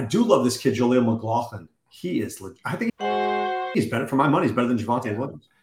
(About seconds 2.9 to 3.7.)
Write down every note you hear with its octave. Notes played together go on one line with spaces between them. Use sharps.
G#3 F#4 C5 F#5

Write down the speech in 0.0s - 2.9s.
do love this kid Jaleel McLaughlin. He is. I think